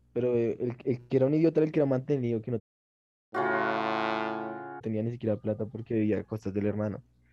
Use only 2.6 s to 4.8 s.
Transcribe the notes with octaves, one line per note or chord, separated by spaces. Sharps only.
A2 C#3 F4 F#4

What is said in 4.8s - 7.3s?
tenía ni siquiera plata porque vivía a costas del hermano.